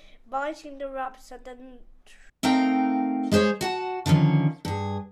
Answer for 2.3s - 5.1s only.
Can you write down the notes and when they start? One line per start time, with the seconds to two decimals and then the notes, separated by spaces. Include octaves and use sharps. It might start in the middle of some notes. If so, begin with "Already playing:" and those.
2.43 A3 C4 D#4 A#4 F5 G5
3.32 G#3 G#4 C5 C#5
3.61 F#4 F#5 A5
4.06 D3 D#3 F3 C#4
4.65 G2 G#4